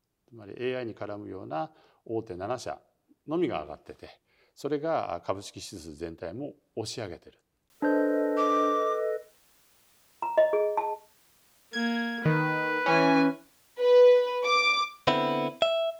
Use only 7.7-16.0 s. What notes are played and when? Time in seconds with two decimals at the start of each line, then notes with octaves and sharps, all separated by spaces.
7.82 D4 A4 B4 C5 D#5 G6
8.37 D6
10.22 A#5
10.38 D#5
10.53 G#4
10.77 A5
11.73 A#3 G#6
12.25 D#3 B4
12.86 E3 C#4 G#5
13.80 B4
14.45 D6
15.07 D3 B3 C4 E4
15.62 E5